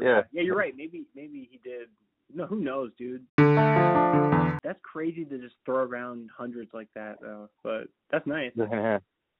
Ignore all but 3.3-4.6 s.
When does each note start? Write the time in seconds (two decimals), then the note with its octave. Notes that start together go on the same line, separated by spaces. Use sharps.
3.38 D3
3.57 A3
3.76 F3
3.95 D4
4.13 D3
4.32 E2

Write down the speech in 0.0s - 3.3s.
Yeah. guy. Yeah, you're right. Maybe maybe he did. No, who knows, dude?